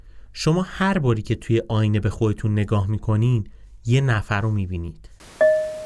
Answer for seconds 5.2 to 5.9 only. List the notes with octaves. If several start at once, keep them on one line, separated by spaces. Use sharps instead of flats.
D#5